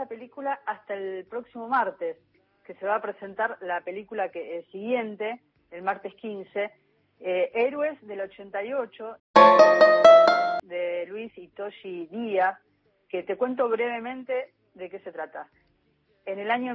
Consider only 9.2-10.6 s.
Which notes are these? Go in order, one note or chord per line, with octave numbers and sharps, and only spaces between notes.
F3 A3 C#5
D#5
D#5
E5
F5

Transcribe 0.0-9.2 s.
película hasta el próximo martes, que se va a presentar la película que el siguiente, el martes 15, eh, Héroes del 88